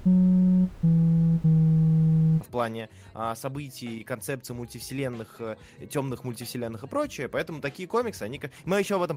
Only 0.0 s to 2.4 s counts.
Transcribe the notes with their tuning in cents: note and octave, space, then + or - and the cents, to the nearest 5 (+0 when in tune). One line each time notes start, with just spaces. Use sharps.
F#3 -15
E3 +0
D#3 +45